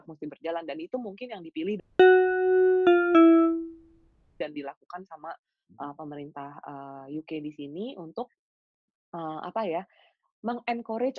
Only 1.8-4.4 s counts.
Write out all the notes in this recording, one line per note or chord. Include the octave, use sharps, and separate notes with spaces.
F#4
F4
E4